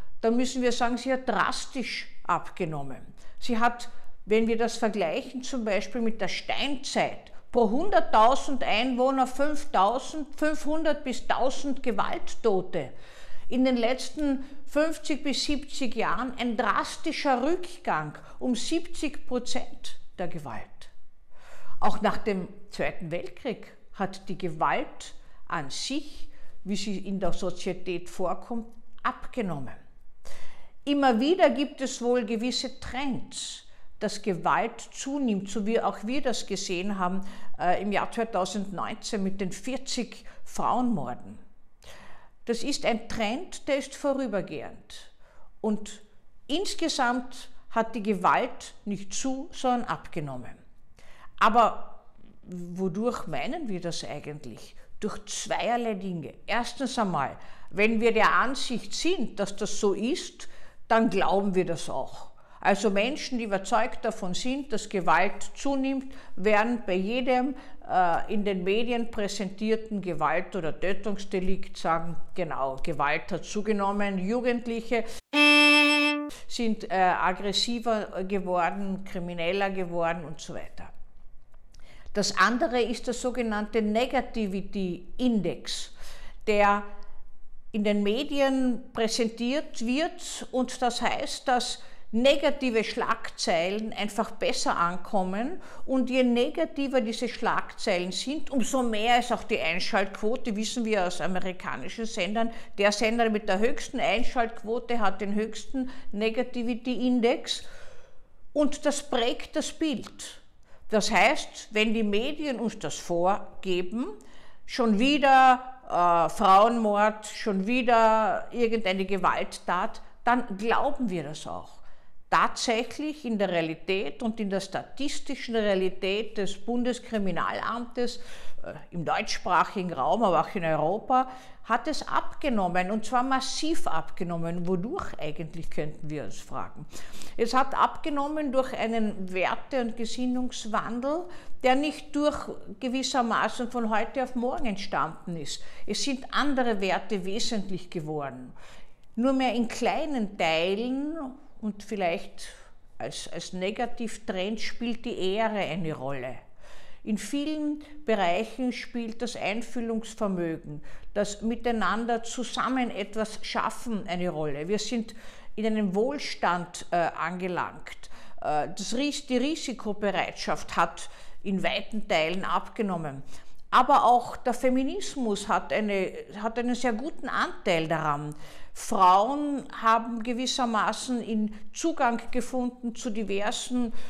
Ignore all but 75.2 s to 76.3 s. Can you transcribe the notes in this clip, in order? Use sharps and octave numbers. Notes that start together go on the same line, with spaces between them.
D4 E7